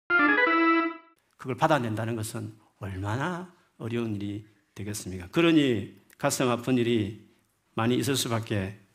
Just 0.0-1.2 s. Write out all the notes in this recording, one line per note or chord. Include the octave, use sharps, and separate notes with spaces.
F4
D4
G#4
B4
E4